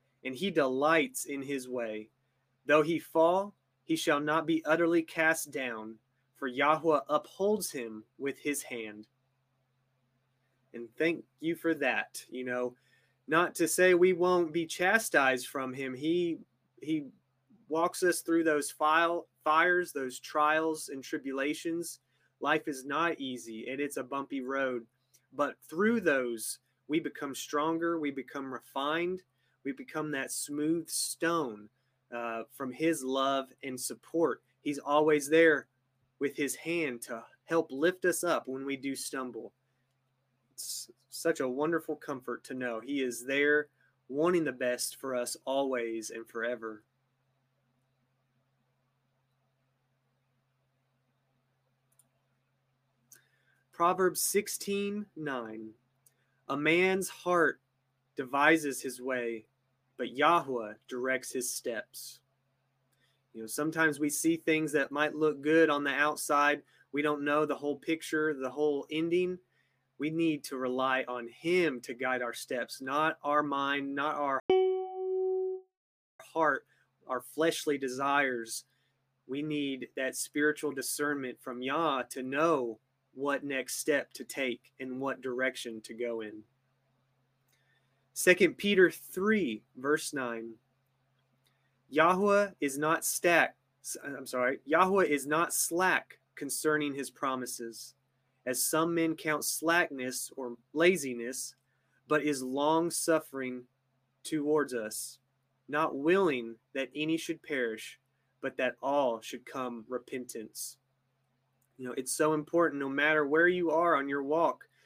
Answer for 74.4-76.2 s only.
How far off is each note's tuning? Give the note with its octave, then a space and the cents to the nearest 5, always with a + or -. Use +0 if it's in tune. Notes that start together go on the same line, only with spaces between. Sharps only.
F#4 +25